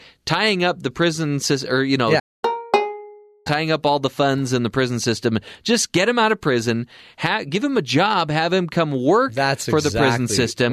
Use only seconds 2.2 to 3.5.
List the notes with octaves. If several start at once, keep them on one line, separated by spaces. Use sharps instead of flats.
A#4
G#4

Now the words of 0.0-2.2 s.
tying up the prison system or you know, Yeah.